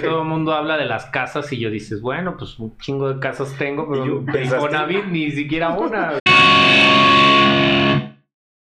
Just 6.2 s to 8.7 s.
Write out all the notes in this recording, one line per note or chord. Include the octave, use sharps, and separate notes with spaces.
C#2 F#4